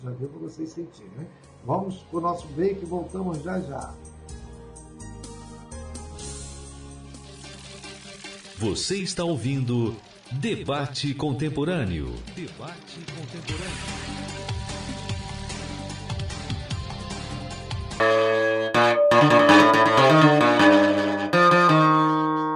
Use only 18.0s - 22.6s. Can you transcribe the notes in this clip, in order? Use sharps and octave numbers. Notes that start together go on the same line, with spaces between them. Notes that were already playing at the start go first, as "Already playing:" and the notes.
Already playing: A2
A#2
A#2
D3
A#2
A2
G2
A2
A2
A2
C3
D#3
D3
A#2
G2
F3
F3
D#3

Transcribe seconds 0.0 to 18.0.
já viu para vocês sentirem, né? Vamos para o nosso break e voltamos já já. Você está ouvindo Debate Contemporâneo. Debate Contemporâneo.